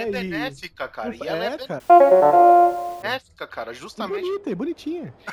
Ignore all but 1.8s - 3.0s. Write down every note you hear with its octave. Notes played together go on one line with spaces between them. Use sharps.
F4
C#4
F#3
D3
F4